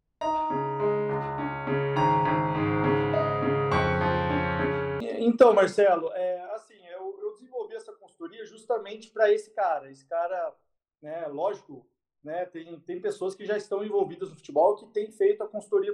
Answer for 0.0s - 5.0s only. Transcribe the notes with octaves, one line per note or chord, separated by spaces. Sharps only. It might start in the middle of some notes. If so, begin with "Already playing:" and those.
D#4 A#5
C#3
G#3
C#2
C#4
C#3
G#1 A#5
G#1
G#2
C#3
D#4
C#3
F2 C#6
F3
C#4
C#3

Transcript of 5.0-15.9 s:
então, Marcelo, é, assim, eu, eu, desenvolvi essa consultoria justamente para esse cara. Esse cara, né, lógico, né, tem, tem pessoas que já estão envolvidas no futebol que têm feito a consultoria